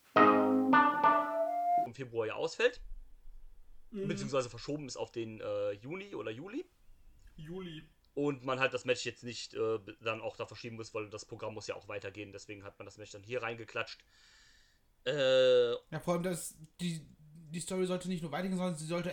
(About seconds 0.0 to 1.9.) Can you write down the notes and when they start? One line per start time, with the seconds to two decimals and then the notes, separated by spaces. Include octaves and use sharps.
0.16 G#2 C4 D#5
0.73 D4 A5
1.04 D4 E5
1.45 F5